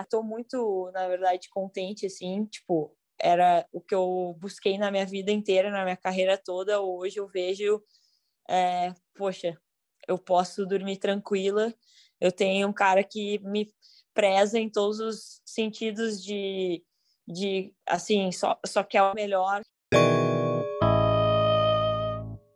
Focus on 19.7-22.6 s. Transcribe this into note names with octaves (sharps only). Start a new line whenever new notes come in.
B2 D#3 E3 G#4 D5 C#6
A1 E4 D#5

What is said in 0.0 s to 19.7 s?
Estou muito, na verdade, contente, assim, tipo, era o que eu busquei na minha vida inteira, na minha carreira toda. Hoje eu vejo, é, poxa, eu posso dormir tranquila. Eu tenho um cara que me preza em todos os sentidos de, de assim, só, só quer o melhor.